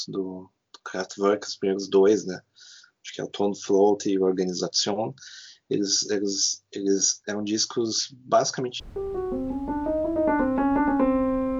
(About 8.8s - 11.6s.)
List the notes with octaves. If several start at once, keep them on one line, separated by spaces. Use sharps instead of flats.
G4
F#4
C4
C#4
D4
D#4
E4
D#4
D4
C4
C#4
D4
C#4
C4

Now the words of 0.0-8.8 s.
do, do Kraftwerk, os primeiros dois, né? Acho que é o Tone Float e Organisation, eles, eles, eles eram discos basicamente